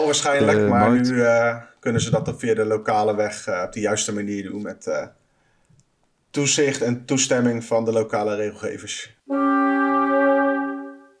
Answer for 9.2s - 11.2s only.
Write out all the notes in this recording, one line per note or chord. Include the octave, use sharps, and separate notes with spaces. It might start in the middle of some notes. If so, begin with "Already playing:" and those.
C#4 G4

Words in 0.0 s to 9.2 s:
waarschijnlijk, maar markt. nu uh, kunnen ze dat dan via de lokale weg op de juiste manier doen met toezicht en toestemming van de lokale regelgevers,